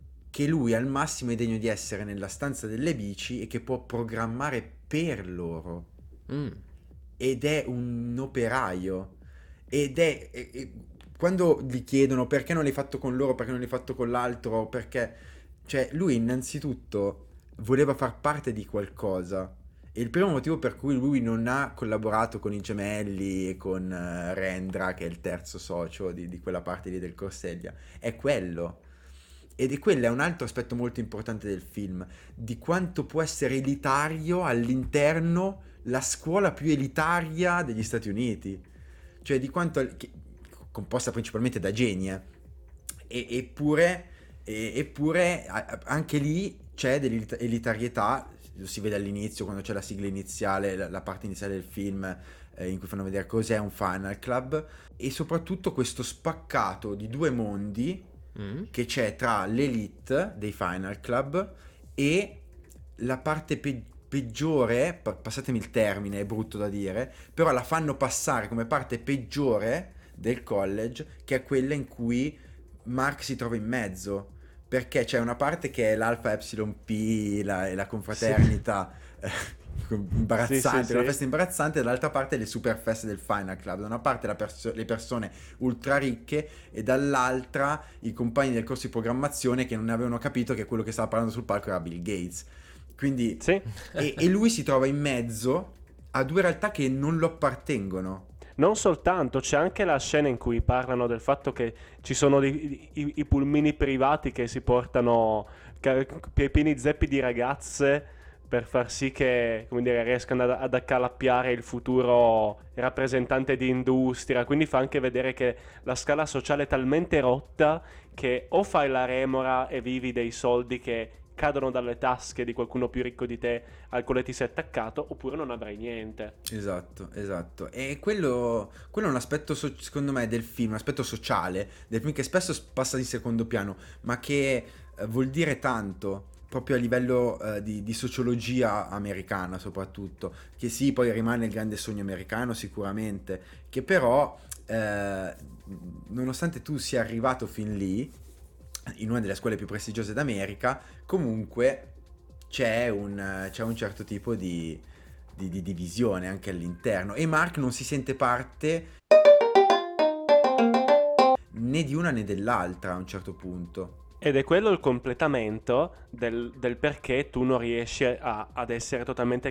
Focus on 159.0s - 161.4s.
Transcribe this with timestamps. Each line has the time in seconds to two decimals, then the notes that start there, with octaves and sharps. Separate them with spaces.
159.11 D#5
159.25 D5
159.41 A#4
159.55 G4
159.70 F4
159.99 D#4
160.29 D4
160.44 C4
160.58 A#3
160.74 C4
160.88 D4
161.19 C4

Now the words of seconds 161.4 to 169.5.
né di una né dell'altra a un certo punto. Ed è quello il completamento del, del perché tu non riesci a, ad essere totalmente